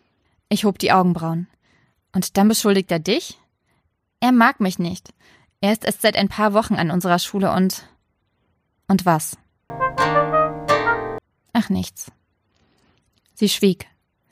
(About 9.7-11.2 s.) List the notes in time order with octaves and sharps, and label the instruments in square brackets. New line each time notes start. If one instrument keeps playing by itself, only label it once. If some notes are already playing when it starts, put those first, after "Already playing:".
Already playing: [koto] C3 D#3 A#3
[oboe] C5
[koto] D#3 A#3 D4 [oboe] C5
[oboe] D5
D#5
[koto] A#2 A3 C4 D#4 G4 [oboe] D5
[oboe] A#4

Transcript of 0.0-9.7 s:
Ich hob die Augenbrauen. Und dann beschuldigt er dich? Er mag mich nicht. Er ist erst seit ein paar Wochen an unserer Schule und. Und was?